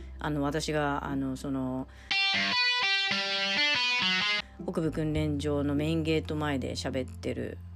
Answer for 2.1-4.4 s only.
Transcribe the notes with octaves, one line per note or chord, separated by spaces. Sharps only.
G4
G2
B4
G4
G3
D4
B3
F#3
G#3